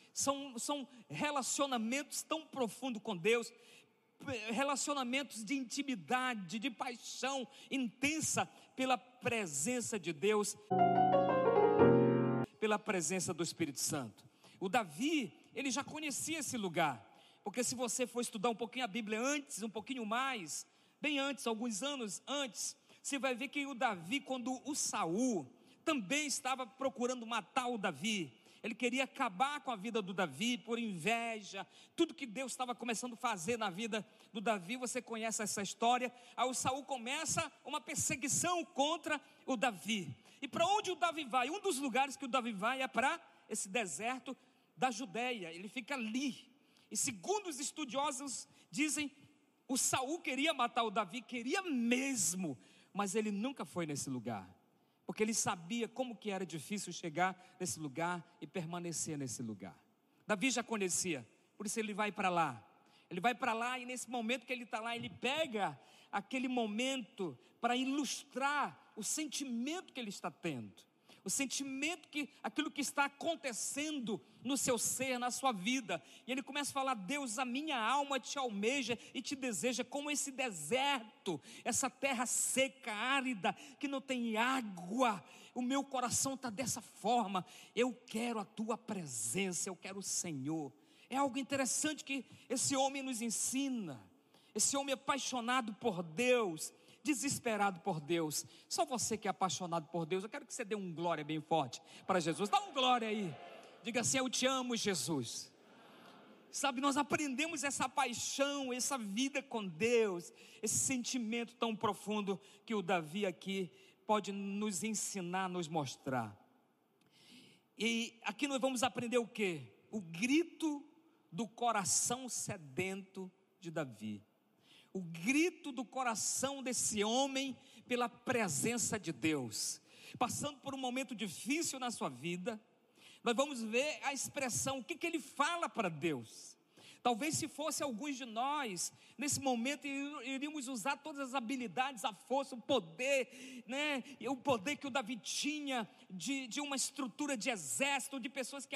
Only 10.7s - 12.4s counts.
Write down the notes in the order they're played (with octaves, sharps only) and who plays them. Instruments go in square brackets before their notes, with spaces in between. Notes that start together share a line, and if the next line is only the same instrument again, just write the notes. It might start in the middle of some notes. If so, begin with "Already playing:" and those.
Already playing: [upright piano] C3 F#3 C4 F#5
F5
F#5
C#5
C5
A#4
G#4
A#4
C3 F3 A#3 C#4 A#4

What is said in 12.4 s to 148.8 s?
pela presença do Espírito Santo. O Davi, ele já conhecia esse lugar, porque se você for estudar um pouquinho a Bíblia antes, um pouquinho mais, bem antes, alguns anos antes, você vai ver que o Davi, quando o Saul também estava procurando matar o Davi, ele queria acabar com a vida do Davi por inveja, tudo que Deus estava começando a fazer na vida do Davi, você conhece essa história. Aí o Saul começa uma perseguição contra o Davi. E para onde o Davi vai? Um dos lugares que o Davi vai é para esse deserto da Judéia. Ele fica ali. E segundo os estudiosos dizem, o Saul queria matar o Davi, queria mesmo, mas ele nunca foi nesse lugar porque ele sabia como que era difícil chegar nesse lugar e permanecer nesse lugar. Davi já conhecia, por isso ele vai para lá. Ele vai para lá e nesse momento que ele está lá, ele pega aquele momento para ilustrar o sentimento que ele está tendo. O sentimento que aquilo que está acontecendo no seu ser, na sua vida. E ele começa a falar: Deus, a minha alma te almeja e te deseja como esse deserto, essa terra seca, árida, que não tem água. O meu coração está dessa forma. Eu quero a tua presença, eu quero o Senhor. É algo interessante que esse homem nos ensina. Esse homem apaixonado por Deus, desesperado por Deus. Só você que é apaixonado por Deus, eu quero que você dê um glória bem forte para Jesus. Dá um glória aí. Diga assim: Eu te amo, Jesus. Sabe, nós aprendemos essa paixão, essa vida com Deus, esse sentimento tão profundo que o Davi aqui pode nos ensinar, nos mostrar. E aqui nós vamos aprender o que? O grito do coração sedento de Davi o grito do coração desse homem pela presença de Deus. Passando por um momento difícil na sua vida, nós vamos ver a expressão, o que, que ele fala para Deus. Talvez se fosse alguns de nós, nesse momento iríamos usar todas as habilidades, a força, o poder, né? o poder que o Davi tinha de, de uma estrutura de exército, de pessoas que